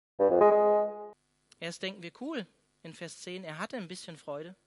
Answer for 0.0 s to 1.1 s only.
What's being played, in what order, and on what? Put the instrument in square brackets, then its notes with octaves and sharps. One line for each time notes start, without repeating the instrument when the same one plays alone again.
[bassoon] G2
F2
G#3
G#3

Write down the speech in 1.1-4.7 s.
Erst denken wir, cool, in Vers 10, er hatte ein bisschen Freude.